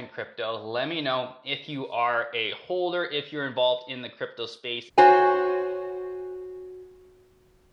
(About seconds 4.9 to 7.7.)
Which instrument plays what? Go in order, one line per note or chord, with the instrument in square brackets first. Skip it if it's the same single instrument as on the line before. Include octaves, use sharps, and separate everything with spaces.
[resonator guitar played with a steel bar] F#4 C5 C#5 G#5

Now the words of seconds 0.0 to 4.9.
in crypto. Let me know if you are a holder, if you're involved in the crypto space